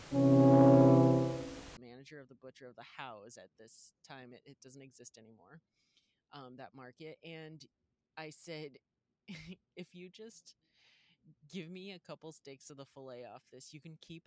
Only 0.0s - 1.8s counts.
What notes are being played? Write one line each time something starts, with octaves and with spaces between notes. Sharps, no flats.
C3 E3 C#4